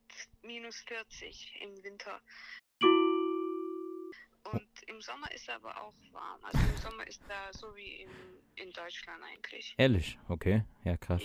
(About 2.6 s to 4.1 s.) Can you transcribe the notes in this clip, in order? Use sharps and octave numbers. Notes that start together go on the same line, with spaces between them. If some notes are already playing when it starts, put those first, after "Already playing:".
E4 F#4 D6 D7 F#7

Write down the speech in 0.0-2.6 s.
Minus 40 im Winter.